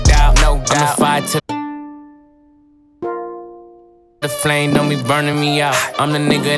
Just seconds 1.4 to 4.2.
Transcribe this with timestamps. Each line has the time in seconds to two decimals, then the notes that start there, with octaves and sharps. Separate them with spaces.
1.49 D4
3.02 F4 A#4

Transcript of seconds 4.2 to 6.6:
the flame, don't be burning me out. I'm the nigga